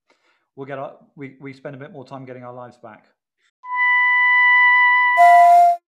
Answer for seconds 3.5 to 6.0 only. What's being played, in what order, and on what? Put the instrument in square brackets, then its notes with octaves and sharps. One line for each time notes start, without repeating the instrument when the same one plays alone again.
[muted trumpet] B5
[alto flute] F5